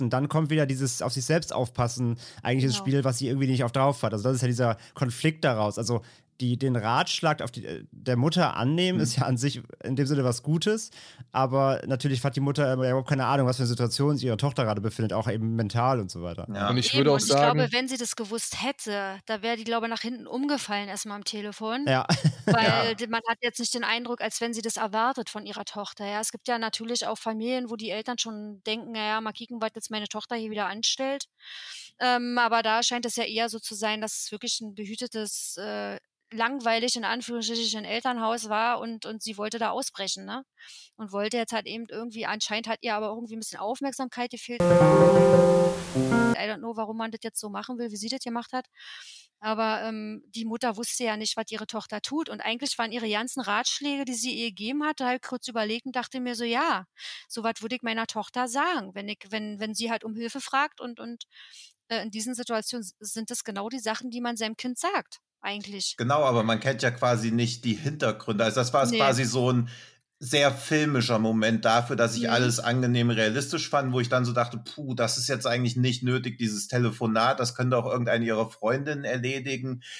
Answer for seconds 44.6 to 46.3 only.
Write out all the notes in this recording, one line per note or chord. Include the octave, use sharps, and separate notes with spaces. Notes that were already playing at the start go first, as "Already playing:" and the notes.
Already playing: F3
F3
D#3
G3
F3
G3
F3
F3
C3
A#3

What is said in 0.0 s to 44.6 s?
Ja. Und dann kommt wieder dieses auf sich selbst aufpassen, eigentlich genau. das Spiel, was sie irgendwie nicht auf drauf hat. Also das ist ja dieser Konflikt daraus. Also die, den Ratschlag auf die, äh, der Mutter annehmen, ist ja an sich in dem Sinne was Gutes. Aber natürlich hat die Mutter überhaupt keine Ahnung, was für eine Situation sich ihre Tochter gerade befindet, auch eben mental und so weiter. Ja. Und ich Eben, würde auch sagen. Ich glaube, wenn sie das gewusst hätte, da wäre die, glaube ich, nach hinten umgefallen erstmal am Telefon. Ja. Weil ja. man hat jetzt nicht den Eindruck, als wenn sie das erwartet von ihrer Tochter. Ja, es gibt ja natürlich auch Familien, wo die Eltern schon denken, naja, mal kicken, was jetzt meine Tochter hier wieder anstellt. Ähm, aber da scheint es ja eher so zu sein, dass es wirklich ein behütetes äh, langweilig in Anführungsstrichen Elternhaus war und, und sie wollte da ausbrechen, ne? Und wollte jetzt halt eben irgendwie, anscheinend hat ihr aber irgendwie ein bisschen Aufmerksamkeit gefehlt.